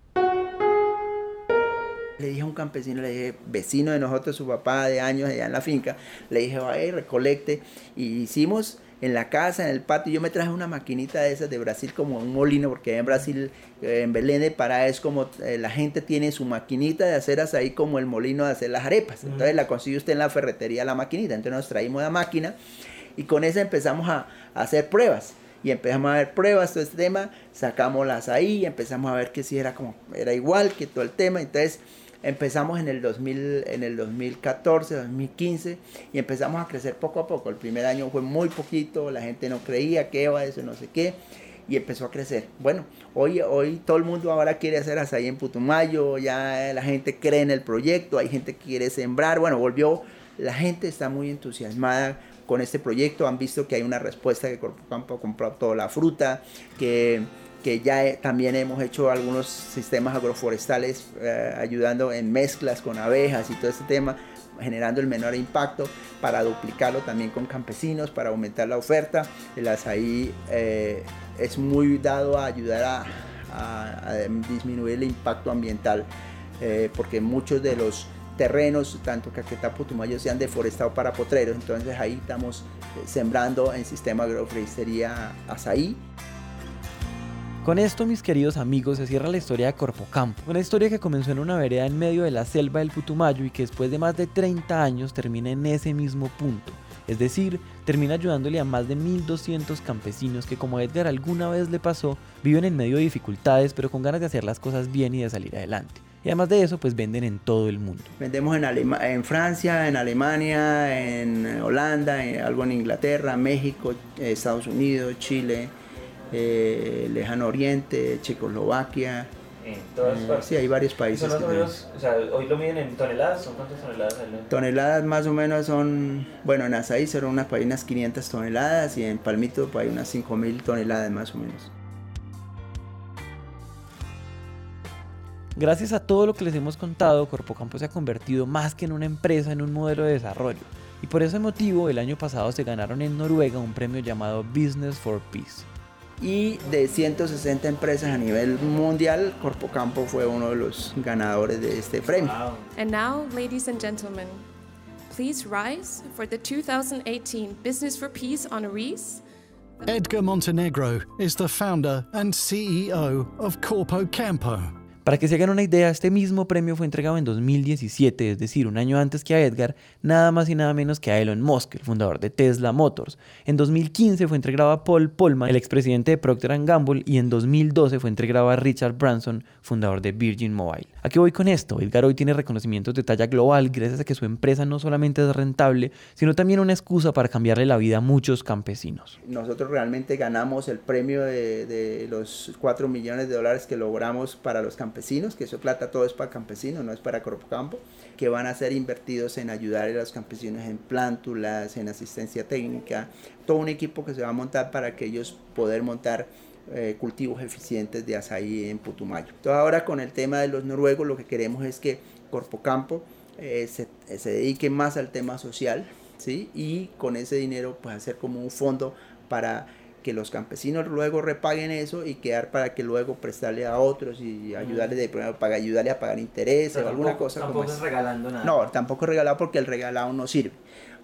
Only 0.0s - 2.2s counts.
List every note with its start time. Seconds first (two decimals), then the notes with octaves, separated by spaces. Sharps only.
0.16 F#4
0.60 G#4
1.49 A#4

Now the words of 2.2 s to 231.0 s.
le dije a un campesino, le dije, vecino de nosotros, su papá de años allá en la finca, le dije, vaya, recolecte. Y hicimos en la casa, en el patio, yo me traje una maquinita de esas de Brasil como un molino, porque en Brasil, eh, en Belén de Pará, es como eh, la gente tiene su maquinita de hacer azaí como el molino de hacer las arepas. Entonces la consigue usted en la ferretería la maquinita. Entonces nos traímos la máquina y con esa empezamos a hacer pruebas y empezamos a ver pruebas, todo este tema, sacamos las ahí, empezamos a ver que si era como, era igual que todo el tema, entonces empezamos en el 2000, en el 2014, 2015 y empezamos a crecer poco a poco. El primer año fue muy poquito, la gente no creía que iba eso, no sé qué y empezó a crecer. Bueno, hoy, hoy todo el mundo ahora quiere hacer azaí en Putumayo, ya la gente cree en el proyecto, hay gente que quiere sembrar, bueno, volvió, la gente está muy entusiasmada con este proyecto, han visto que hay una respuesta, que Corpo Campo ha comprado toda la fruta, que, que ya también hemos hecho algunos sistemas agroforestales eh, ayudando en mezclas con abejas y todo este tema, generando el menor impacto para duplicarlo también con campesinos, para aumentar la oferta. El azaí eh, es muy dado a ayudar a, disminuir el impacto ambiental, eh, porque muchos de los terrenos, tanto Caquetá, Putumayo, se han deforestado para potreros. Entonces ahí estamos eh, sembrando en sistema agroforestería azaí. Con esto, mis queridos amigos, se cierra la historia de Corpocampo, una historia que comenzó en una vereda en medio de la selva del Putumayo y que después de más de 30 años termina en ese mismo punto. Es decir, termina ayudándole a más de 1200 campesinos que como Edgar alguna vez le pasó, viven en medio de dificultades pero con ganas de hacer las cosas bien y de salir adelante. Y además de eso, pues venden en todo el mundo. Vendemos en, en Francia, en Alemania, en Holanda, en algo en Inglaterra, México, Estados Unidos, Chile, eh, Lejano Oriente, Checoslovaquia. En todas eh, partes. Sí, hay varios países. ¿Son más o menos, o sea, hoy lo miden en toneladas? ¿Son cuántas toneladas? Toneladas más o menos son, bueno, en Azaí son unas, unas 500 toneladas y en Palmito pues, hay unas 5000 toneladas más o menos. Gracias a todo lo que les hemos contado, Corpocampo se ha convertido más que en una empresa en un modelo de desarrollo. Y por ese motivo, el año pasado se ganaron en Noruega un premio llamado Business for Peace. Y de 160 empresas a nivel mundial, Corpocampo fue uno de los ganadores de este premio. And now, ladies and gentlemen, please rise for the 2018 Business for Peace honorees. Edgar Montenegro is the founder and CEO of Corpo Campo. Para que se hagan una idea, este mismo premio fue entregado en 2017, es decir, un año antes que a Edgar, nada más y nada menos que a Elon Musk, el fundador de Tesla Motors. En 2015 fue entregado a Paul Polman, el expresidente de Procter Gamble, y en 2012 fue entregado a Richard Branson, fundador de Virgin Mobile. ¿A qué voy con esto? Edgar hoy tiene reconocimientos de talla global gracias a que su empresa no solamente es rentable, sino también una excusa para cambiarle la vida a muchos campesinos. Nosotros realmente ganamos el premio de, de los 4 millones de dólares que logramos para los campesinos campesinos, que eso plata todo es para campesinos, no es para Campo, que van a ser invertidos en ayudar a los campesinos en plántulas, en asistencia técnica, todo un equipo que se va a montar para que ellos poder montar eh, cultivos eficientes de azaí en Putumayo. Entonces ahora con el tema de los noruegos lo que queremos es que Corpocampo eh, se, se, dedique más al tema social, ¿sí? Y con ese dinero pues hacer como un fondo para que los campesinos luego repaguen eso y quedar para que luego prestarle a otros y ayudarle de para ayudarle a pagar intereses o alguna cosa tampoco como es regalando nada. No, tampoco es regalado porque el regalado no sirve. O